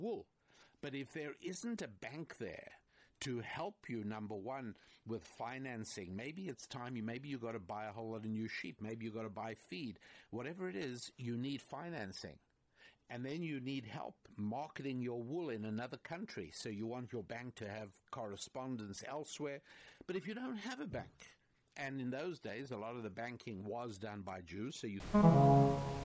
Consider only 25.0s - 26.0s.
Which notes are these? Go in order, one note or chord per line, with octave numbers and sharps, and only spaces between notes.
G#3
E3
C#3